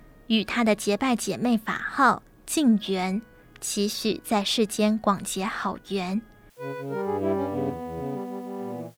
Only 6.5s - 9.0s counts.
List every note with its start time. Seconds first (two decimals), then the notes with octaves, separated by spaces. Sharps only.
6.59 C#3 B4
6.75 C#3
6.90 G3 A#4
7.05 G2 G#4
7.21 G3 E4
7.36 G2 C#4
7.51 C#3 B3
7.67 E2
7.82 E2
7.97 C#3
8.12 G3
8.27 G3
8.43 G3
8.59 A#2
8.73 E3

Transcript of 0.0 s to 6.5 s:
与他的结拜姐妹法号静缘，期许在世间广结好缘。